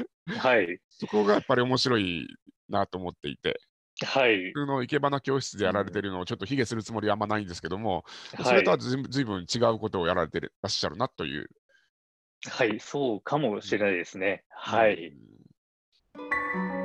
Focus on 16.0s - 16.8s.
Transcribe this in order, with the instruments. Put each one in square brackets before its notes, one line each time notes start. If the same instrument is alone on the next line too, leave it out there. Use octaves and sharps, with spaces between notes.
[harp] D4 B4
[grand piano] C#6 A6 B6
[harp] F#3 B5
[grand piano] C#4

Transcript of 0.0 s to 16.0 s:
はい。そこがやっぱり面白いなと思っていて、はい。普通の生け花教室でやられてるのをちょっと卑下するつもりはあんまないんですけども、そはれとはいずいぶん違うことをやられてらっしゃるなという。はい。そうかもしれないですね。はい。うん